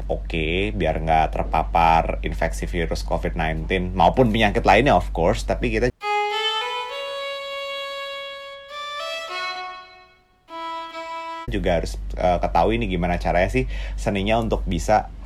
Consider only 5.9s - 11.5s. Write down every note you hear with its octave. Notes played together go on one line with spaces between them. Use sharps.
G#4
A4
B4
C#5
D5
E5
F#4
E4
E4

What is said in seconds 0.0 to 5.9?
oke okay, biar nggak terpapar infeksi virus COVID-19 maupun penyakit lainnya of course tapi kita